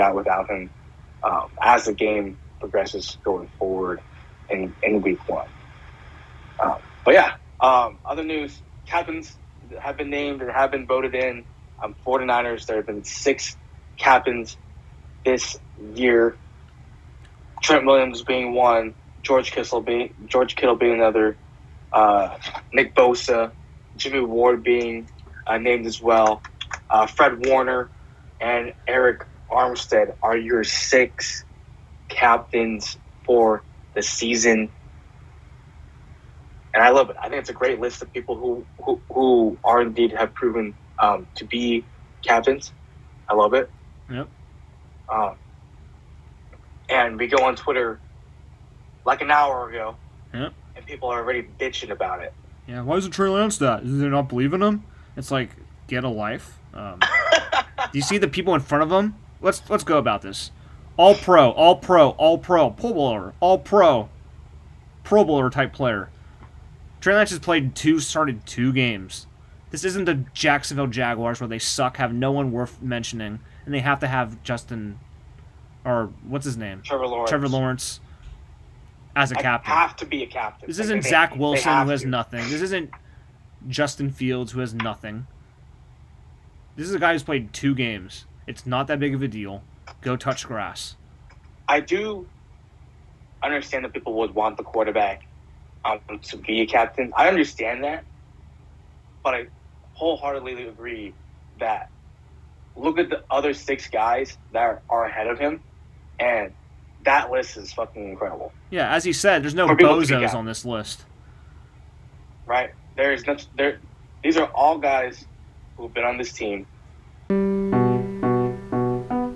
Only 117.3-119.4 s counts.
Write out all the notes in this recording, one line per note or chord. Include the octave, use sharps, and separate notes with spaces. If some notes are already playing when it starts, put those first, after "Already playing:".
Already playing: G3
B2
B2
B2
B3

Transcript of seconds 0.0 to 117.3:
out without him um, as the game progresses going forward in, in week one. Um, but yeah, um, other news captains have been named and have been voted in. Um, 49ers, there have been six captains this year. Trent Williams being one, George Kittle being George Kittle being another, uh, Nick Bosa, Jimmy Ward being uh, named as well, uh, Fred Warner, and Arik Armstead are your six captains for the season. And I love it. I think it's a great list of people who who, who are indeed have proven um, to be captains. I love it. Yep. Um, and we go on Twitter like an hour ago, Yep. and people are already bitching about it. Yeah. Why isn't Trey Lance that? Is they not believe in him? It's like get a life. Um, do you see the people in front of him? Let's let's go about this. All pro, all pro, all pro, Pro Bowler, all pro, Pro Bowler type player. Trey Lance has played two, started two games. This isn't the Jacksonville Jaguars where they suck, have no one worth mentioning, and they have to have Justin, or what's his name, Trevor Lawrence. Trevor Lawrence, as a I captain. have to be a captain. This Like, isn't they- Zach Wilson who has to. nothing. This isn't Justin Fields who has nothing. This is a guy who's played two games. It's not that big of a deal. Go touch grass. I do understand that people would want the quarterback um, to be a captain. I understand that, but I wholeheartedly agree that look at the other six guys that are, ahead of him, and that list is fucking incredible, Yeah, as he said, there's no For people to be bozos on this list. right? There's no, there. These are all guys who've been on this team,